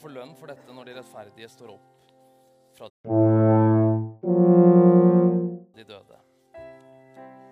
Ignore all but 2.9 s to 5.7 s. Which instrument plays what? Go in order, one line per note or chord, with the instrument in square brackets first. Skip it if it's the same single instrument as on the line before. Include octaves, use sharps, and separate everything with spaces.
[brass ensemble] A2
[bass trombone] F3 [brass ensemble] F#3 A#3